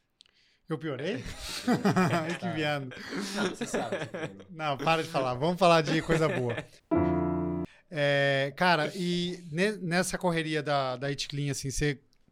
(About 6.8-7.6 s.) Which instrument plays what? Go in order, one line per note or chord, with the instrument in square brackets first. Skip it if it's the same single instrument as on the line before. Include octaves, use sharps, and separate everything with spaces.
[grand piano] F2 D3 F3 E4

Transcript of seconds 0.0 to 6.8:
Eu piorei? que viado. Não, você sabe. Não, para de falar. Vamos falar de coisa boa.